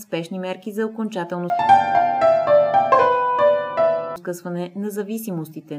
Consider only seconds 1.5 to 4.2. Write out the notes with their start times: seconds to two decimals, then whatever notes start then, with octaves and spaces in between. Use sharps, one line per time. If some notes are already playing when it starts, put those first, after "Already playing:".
Already playing: F5
1.59 A5
1.69 G5
1.95 F5
2.21 E5
2.47 D5
2.74 G5
2.92 C5
2.99 B4
3.39 D5
3.77 E5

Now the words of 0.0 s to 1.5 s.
спешни мерки за окончателно